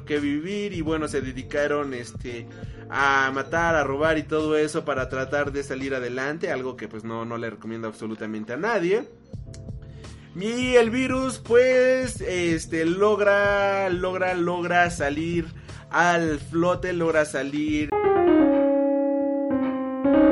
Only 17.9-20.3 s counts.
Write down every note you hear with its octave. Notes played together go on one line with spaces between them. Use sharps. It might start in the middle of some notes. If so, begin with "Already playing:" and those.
G#4
G4
F4
D#4
C#4
C4
C#4
D#4